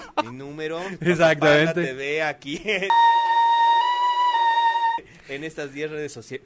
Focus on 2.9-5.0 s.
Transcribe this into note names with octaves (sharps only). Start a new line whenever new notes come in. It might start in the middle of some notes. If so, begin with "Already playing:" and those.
Already playing: A#5
A#5
B5
A#5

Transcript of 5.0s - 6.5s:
en estas 10 redes sociales.